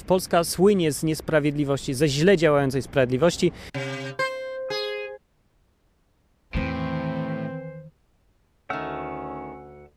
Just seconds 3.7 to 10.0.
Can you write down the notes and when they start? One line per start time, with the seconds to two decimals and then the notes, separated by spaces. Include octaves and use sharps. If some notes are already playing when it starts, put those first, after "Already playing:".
3.74 C3
4.19 C5
4.70 G#4
6.54 E2 A2 D#3 E3 C4 C5
8.70 D2 D#3 A3 C#4 F#5 E6 F6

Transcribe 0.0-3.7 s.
Polska słynie z niesprawiedliwości, ze źle działającej sprawiedliwości.